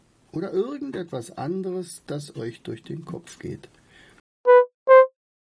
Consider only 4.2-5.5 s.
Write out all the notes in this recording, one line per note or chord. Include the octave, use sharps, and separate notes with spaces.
B4
C5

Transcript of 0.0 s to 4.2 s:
oder irgendetwas anderes, das euch durch den Kopf geht.